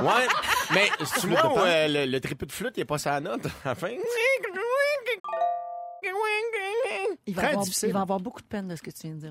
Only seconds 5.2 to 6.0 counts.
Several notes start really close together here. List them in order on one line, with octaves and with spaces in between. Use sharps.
D6 A5 E5 C5 F5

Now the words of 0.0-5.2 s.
Ouais, mais moi où euh, le, le triple de flûte, il est pas sa note à la fin.